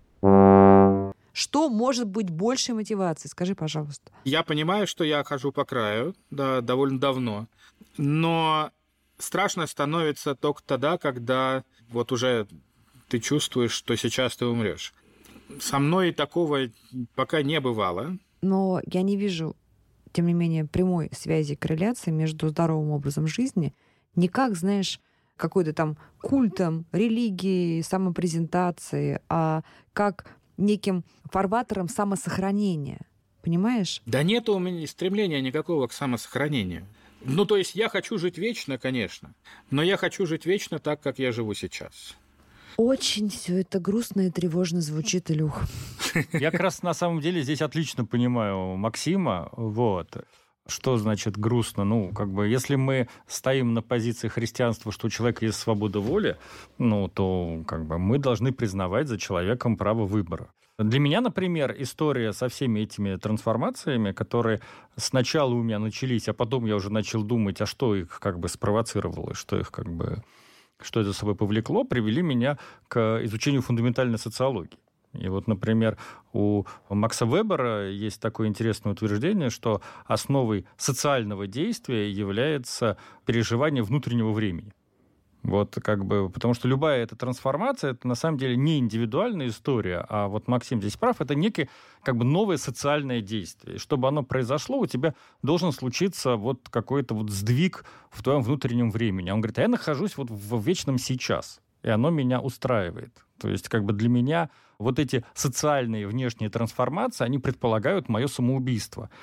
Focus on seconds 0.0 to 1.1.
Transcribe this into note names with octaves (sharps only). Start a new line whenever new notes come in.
G2